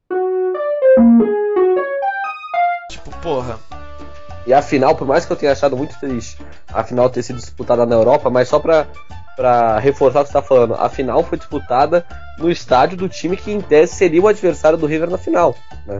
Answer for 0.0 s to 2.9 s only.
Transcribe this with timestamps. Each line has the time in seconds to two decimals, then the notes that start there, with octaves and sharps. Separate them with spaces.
0.10 F#4
0.54 D5
0.82 C5
0.97 A#3
1.20 G#4
1.56 F#4
1.76 C#5
2.02 G5
2.24 D#6
2.54 F5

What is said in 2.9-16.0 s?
Tipo, porra. E a final, por mais que eu tenha achado muito triste a final ter sido disputada na Europa, mas só pra, pra reforçar o que você tá falando, a final foi disputada no estádio do time que em tese seria o adversário do River na final, né?